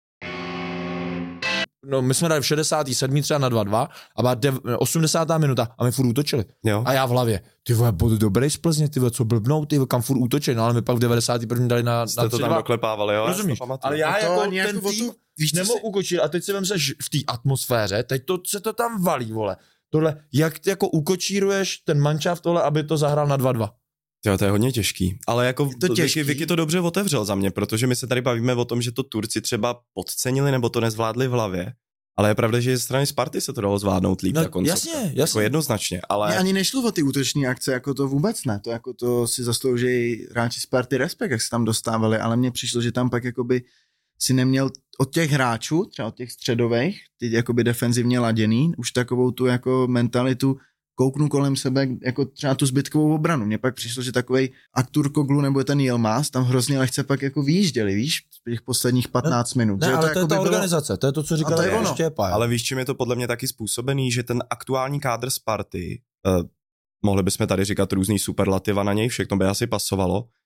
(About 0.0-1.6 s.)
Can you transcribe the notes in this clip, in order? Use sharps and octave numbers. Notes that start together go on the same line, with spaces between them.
F2 F#4
E4 C5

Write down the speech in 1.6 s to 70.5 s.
no my jsme dali v 67. třeba na 2-2 a byla dev, 80. minuta a my furt útočili. Jo. A já v hlavě, ty vole, bod dobrý z Plzně, ty vole, co blbnou, ty vole, kam furt útočili, no ale my pak v 91. dali na, Jste na to 3-2. tam doklepávali, jo? já Rozumíš? pamatuju. Ale já No to jako ten jako tým, tu- víš, nemohu si- ukočit a teď si vem se v té atmosféře, teď to se to tam valí, vole. Tohle, jak ty jako ukočíruješ ten mančav tohle, aby to zahrál na 2-2. Jo, to je hodně těžký. Ale jako to Vicky, těžký. Vicky to dobře otevřel za mě, protože my se tady bavíme o tom, že to Turci třeba podcenili nebo to nezvládli v hlavě. Ale je pravda, že ze strany Sparty se to dalo zvládnout líp No, konci. jasně, Jako jasně. jednoznačně, ale... Mě ani nešlo o ty útoční akce, jako to vůbec ne. To jako to si zaslouží hráči Sparty respekt, jak se tam dostávali, ale mně přišlo, že tam pak jakoby si neměl od těch hráčů, třeba od těch středových, ty jakoby defenzivně laděný, už takovou tu jako mentalitu, kouknu kolem sebe jako třeba tu zbytkovou obranu. Mně pak přišlo, že takový Aktur Koglu nebo ten Yilmaz tam hrozně lehce pak jako výjížděli, víš, v těch posledních 15 minut. Ne, že ale to je jakoby ta bylo- organizace, to je to, co říkal to je jako ono. Štěpa. Ale víš, čím je to podle mě taky způsobený, že ten aktuální kádr Sparty, uh, mohli bychom tady říkat různý superlativa na něj, všechno by asi pasovalo,